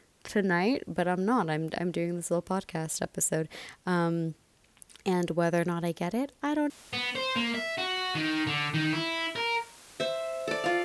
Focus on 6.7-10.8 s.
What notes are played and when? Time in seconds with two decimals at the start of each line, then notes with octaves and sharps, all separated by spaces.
6.93 B3
7.15 C5
7.36 A#3
7.54 E5
7.78 F#4
8.15 D#3
8.47 D3
8.74 D#3
8.93 E4
9.36 A#4
10.00 C5 E5
10.48 A4 D5
10.64 F4 F5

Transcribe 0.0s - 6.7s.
tonight, but I'm not. I'm I'm doing this little podcast episode. Um, and whether or not I get it, I don't